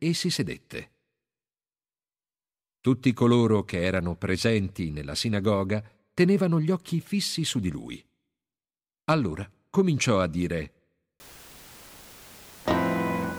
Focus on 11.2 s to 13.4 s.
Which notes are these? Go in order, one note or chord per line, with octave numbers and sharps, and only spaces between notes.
F2 A2 F3 C4 D#4 E4 B4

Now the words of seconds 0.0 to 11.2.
e si sedette. Tutti coloro che erano presenti nella sinagoga tenevano gli occhi fissi su di lui. Allora cominciò a dire